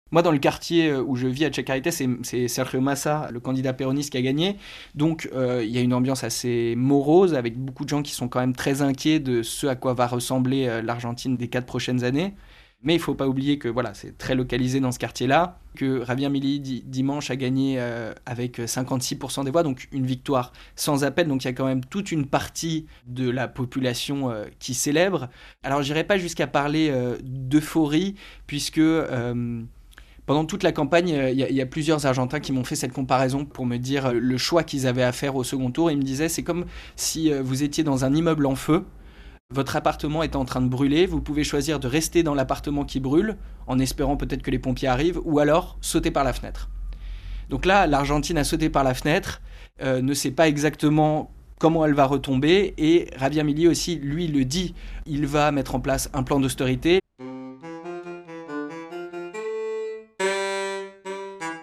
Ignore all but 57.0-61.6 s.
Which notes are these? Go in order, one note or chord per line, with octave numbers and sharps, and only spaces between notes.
C3
E3
F3
F3
E3
D3
E3
F3
F3
A3
G3
G3
E3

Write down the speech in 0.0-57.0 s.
Moi, dans le quartier euh, où je vis à Chacarita, c'est Sergio Massa, le candidat péroniste, qui a gagné. Donc, euh, il y a une ambiance assez morose, avec beaucoup de gens qui sont quand même très inquiets de ce à quoi va ressembler euh, l'Argentine des quatre prochaines années. Mais il ne faut pas oublier que voilà, c'est très localisé dans ce quartier-là, que Javier Milei dimanche a gagné avec 56% des voix, donc une victoire sans appel. Donc il y a quand même toute une partie de la population qui célèbre. Alors je n'irai pas jusqu'à parler d'euphorie, puisque pendant toute la campagne, euh, il y, a plusieurs Argentins qui m'ont fait cette comparaison pour me dire euh, le choix qu'ils avaient à faire au second tour. Ils me disaient c'est comme si euh, vous étiez dans un immeuble en feu, votre appartement est en train de brûler, vous pouvez choisir de rester dans l'appartement qui brûle, en espérant peut-être que les pompiers arrivent, ou alors sauter par la fenêtre. Donc là, l'Argentine a sauté par la fenêtre, ne sait pas exactement comment elle va retomber. Et Javier Milei aussi, lui, le dit, il va mettre en place un plan d'austérité.